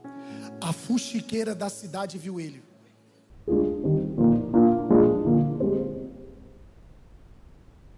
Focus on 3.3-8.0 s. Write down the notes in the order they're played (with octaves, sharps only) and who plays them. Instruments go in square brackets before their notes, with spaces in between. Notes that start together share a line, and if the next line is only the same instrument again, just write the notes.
[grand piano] G#3 D4 F4 G#4
D#3 G3 C4
A#2 F3 A#3 D#4
A#3 D4 F4
A#2 F3 G#3 D4 G#4
D3 F3 A#3
G#3 C4 G4 C5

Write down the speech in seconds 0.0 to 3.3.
a fuxiqueira da cidade viu ele.